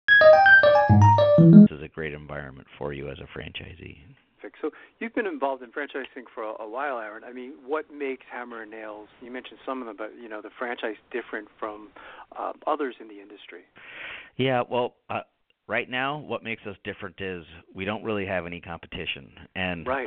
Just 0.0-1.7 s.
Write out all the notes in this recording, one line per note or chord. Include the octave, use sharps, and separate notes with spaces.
G#6
D#5
G5
G6
D5
G#5
G#2
A#5
D5
E3
G#3